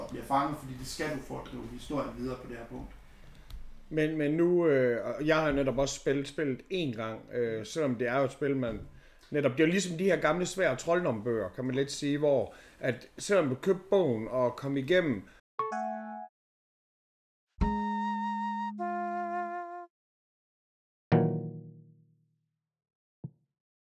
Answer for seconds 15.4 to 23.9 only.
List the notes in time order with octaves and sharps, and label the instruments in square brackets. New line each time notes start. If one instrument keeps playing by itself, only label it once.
[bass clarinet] A4 [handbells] C#6
[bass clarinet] A3 [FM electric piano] E5 F#5 G#5
[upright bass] G#3 [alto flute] A#5
[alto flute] F4
[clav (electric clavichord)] A#2 D#3 E3 F#3